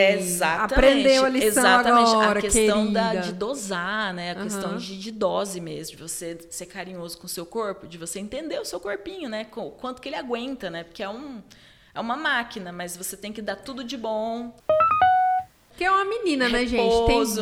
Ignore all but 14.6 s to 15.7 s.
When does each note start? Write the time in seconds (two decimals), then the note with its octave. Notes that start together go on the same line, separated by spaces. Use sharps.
14.69 D#5
14.80 E6
14.91 D#6
15.02 F#5